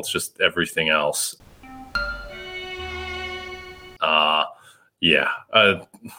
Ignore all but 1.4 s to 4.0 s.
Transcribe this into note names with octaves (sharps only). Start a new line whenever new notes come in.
C4
F#1 D5 F6
A3 F#4 F#5
D#2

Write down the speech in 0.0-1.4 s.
It's just everything else.